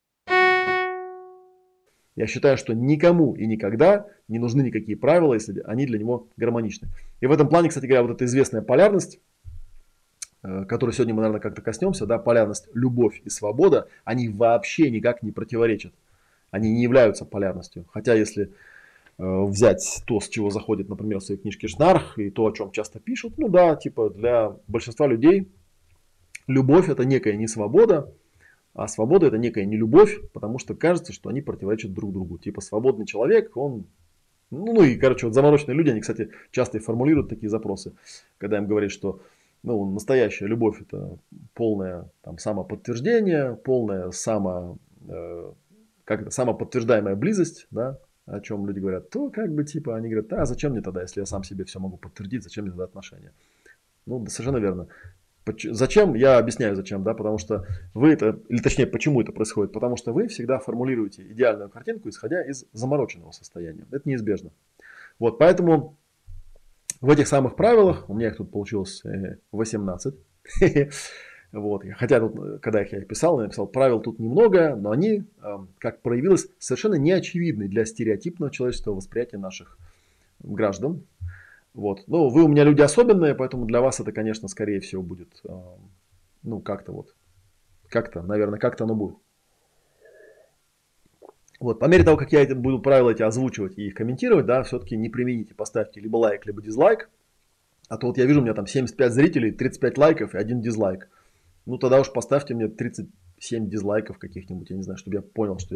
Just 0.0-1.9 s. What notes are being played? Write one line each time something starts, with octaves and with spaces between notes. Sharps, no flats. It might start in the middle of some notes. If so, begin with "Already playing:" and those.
F#4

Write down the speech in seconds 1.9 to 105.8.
Я считаю, что никому и никогда не нужны никакие правила, если они для него гармоничны. И в этом плане, кстати говоря, вот эта известная полярность, э, которую сегодня мы, наверное, как-то коснемся, да, полярность любовь и свобода, они вообще никак не противоречат. Они не являются полярностью. Хотя если э, взять то, с чего заходит, например, в своей книжке Шнарх, и то, о чем часто пишут, ну да, типа для большинства людей Любовь это некая несвобода, А свобода это некая нелюбовь, потому что кажется, что они противоречат друг другу. Типа свободный человек, он ну, ну и, короче, вот замороченные люди, они, кстати, часто и формулируют такие запросы, когда им говорят, что ну, настоящая любовь это полное там, самоподтверждение, полная само, э, как это, самоподтверждаемая близость, да, о чем люди говорят, то как бы типа они говорят, а зачем мне тогда, если я сам себе все могу подтвердить, зачем мне тогда отношения? Ну, да, совершенно верно. Зачем? Я объясняю зачем, да, потому что вы это, или точнее, почему это происходит, потому что вы всегда формулируете идеальную картинку, исходя из замороченного состояния. Это неизбежно. Вот, поэтому в этих самых правилах, у меня их тут получилось 18, э, вот, хотя тут, когда их я писал, я написал, правил тут немного, но они, эм, как проявилось, совершенно неочевидны для стереотипного человеческого восприятия наших граждан, вот. Ну, вы у меня люди особенные, поэтому для вас это, конечно, скорее всего будет, э, ну, как-то вот, как-то, наверное, как-то оно будет. Вот, по мере того, как я буду правила эти озвучивать и их комментировать, да, все-таки не примените, поставьте либо лайк, либо дизлайк. А то вот я вижу, у меня там 75 зрителей, 35 лайков и один дизлайк. Ну, тогда уж поставьте мне 37 дизлайков каких-нибудь, я не знаю, чтобы я понял, что